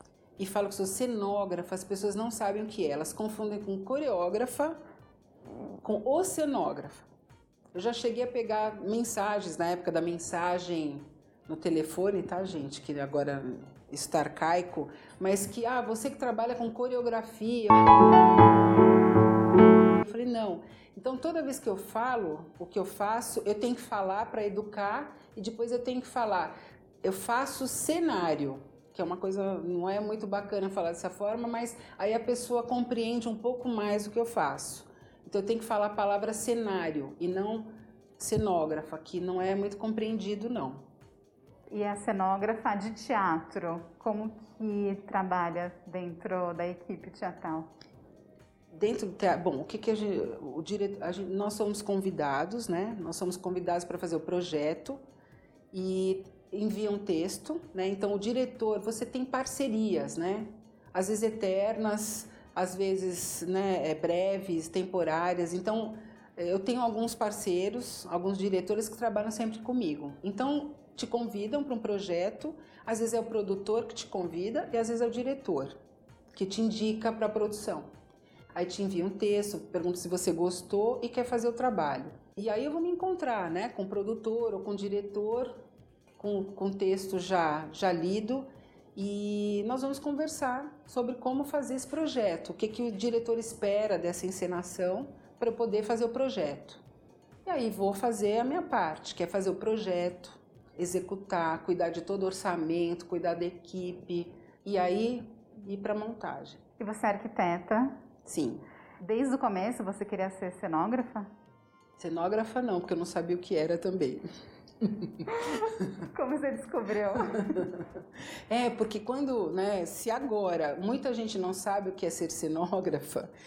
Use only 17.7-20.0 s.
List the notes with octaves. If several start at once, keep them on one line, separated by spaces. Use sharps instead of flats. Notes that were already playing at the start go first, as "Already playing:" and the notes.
Already playing: A2 A5 C#6
G#5 B5
F#3 A3
F#5 A5
A2 G#5 B5
F#3 A3
A2
F#3 A3